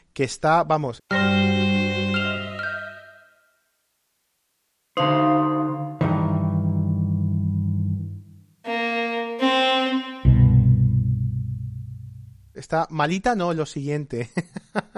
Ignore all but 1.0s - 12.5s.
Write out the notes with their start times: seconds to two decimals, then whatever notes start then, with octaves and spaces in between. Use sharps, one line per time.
1.11 G2 G3 F#4 C5 F6 A#6
2.14 D#5 E5 F6 F7
2.59 F6 G6
4.97 D3 D#4 C5 F5
6.01 G2 D#3 E3
8.66 A#3
9.40 C4
10.25 C2 G2 B2